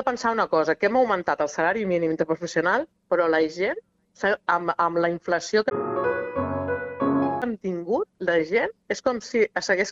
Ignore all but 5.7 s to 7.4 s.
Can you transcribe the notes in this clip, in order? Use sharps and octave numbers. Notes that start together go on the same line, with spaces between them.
B1 A#2 F#3 G#4
C#5
B4
F#1 F#2 C#3 C#5
B4
F#1 F#2 C#3 F3 G#3 C#5
G#5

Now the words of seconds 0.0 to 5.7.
pensar una cosa, que hem augmentat el salari mínim interprofessional, però la gent, amb, amb la inflació que